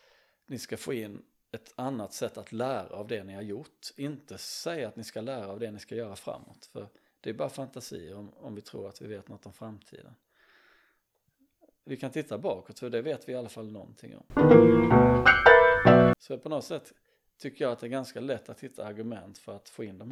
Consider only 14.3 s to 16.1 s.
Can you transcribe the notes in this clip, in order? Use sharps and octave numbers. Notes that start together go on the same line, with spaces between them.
D#3 B3 D4
A2 E3 F3 A#3
D2 B2
D6 E6 F#6 G6 C7 C#7
A#4 B4 E5 G6 A6
B2 F#3 D5 E5 E6